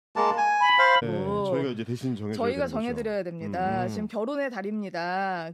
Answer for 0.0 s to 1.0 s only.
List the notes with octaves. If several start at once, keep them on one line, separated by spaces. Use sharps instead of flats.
G#3 A#3 A5
G#5
B5
C5 F5